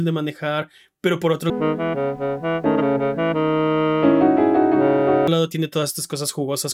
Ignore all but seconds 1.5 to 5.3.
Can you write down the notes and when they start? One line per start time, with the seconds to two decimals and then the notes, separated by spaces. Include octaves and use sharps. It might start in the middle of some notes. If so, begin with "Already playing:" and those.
Already playing: G#3 B3
1.60 D#3
1.78 E3
1.94 C#3
2.18 C#3
2.41 E3
2.64 D#3 A3 C#4
2.77 D#3
2.81 C#3
2.98 C#3
3.17 E3
3.34 D#3
4.02 C#4 E4
4.21 D#4 F#4
4.37 E4 G#4
4.54 D#4 F#4
4.72 C#3 D#4 F#4
5.07 D#4 F#4